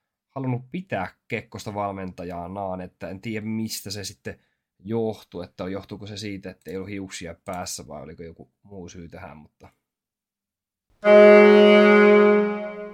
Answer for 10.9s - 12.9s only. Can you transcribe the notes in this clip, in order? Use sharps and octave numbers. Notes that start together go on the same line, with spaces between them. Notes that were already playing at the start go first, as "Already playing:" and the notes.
F#3 G#3